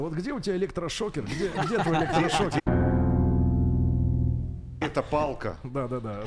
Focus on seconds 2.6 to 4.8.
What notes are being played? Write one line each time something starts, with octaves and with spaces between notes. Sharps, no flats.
E1 B1 F2 B2